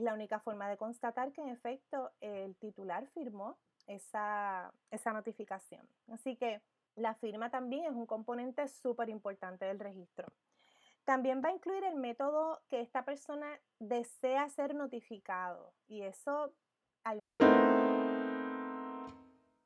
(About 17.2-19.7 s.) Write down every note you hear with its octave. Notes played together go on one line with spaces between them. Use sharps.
A3 B3 C4 D#4 E4 A#4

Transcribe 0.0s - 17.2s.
la única forma de constatar que en efecto el titular firmó esa, notificación. Así que la firma también es un componente súper importante del registro. También va a incluir el método que esta persona desea ser notificado y eso hay